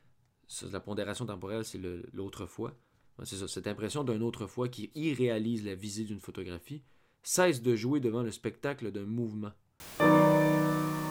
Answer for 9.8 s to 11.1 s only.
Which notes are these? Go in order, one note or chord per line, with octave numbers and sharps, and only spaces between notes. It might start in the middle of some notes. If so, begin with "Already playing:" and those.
D#3 F#3 B3 D#4 D5